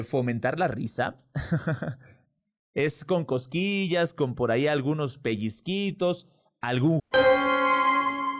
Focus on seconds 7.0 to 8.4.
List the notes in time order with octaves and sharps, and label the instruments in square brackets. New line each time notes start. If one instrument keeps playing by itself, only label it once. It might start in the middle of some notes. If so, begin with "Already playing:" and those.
[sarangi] C#4 [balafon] C5 [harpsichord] G5 [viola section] C6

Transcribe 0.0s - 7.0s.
fomentar la risa es con cosquillas, con por ahí algunos pellizquitos, algún